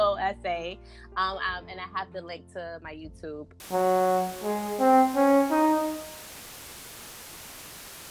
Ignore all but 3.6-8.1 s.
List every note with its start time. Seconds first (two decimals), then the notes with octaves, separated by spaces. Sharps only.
3.72 F#3
4.44 G#3
4.79 C4
5.16 C#4
5.51 D#4